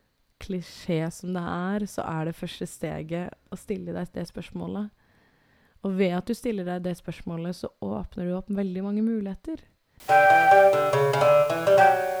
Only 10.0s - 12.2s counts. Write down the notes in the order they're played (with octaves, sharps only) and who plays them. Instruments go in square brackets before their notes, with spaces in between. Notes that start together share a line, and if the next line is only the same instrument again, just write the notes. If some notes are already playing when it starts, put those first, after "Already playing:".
[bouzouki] D3 [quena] G5
[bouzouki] E3
G3
D3
C#3
C#3
D3
E3
G3
[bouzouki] F#3 [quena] G5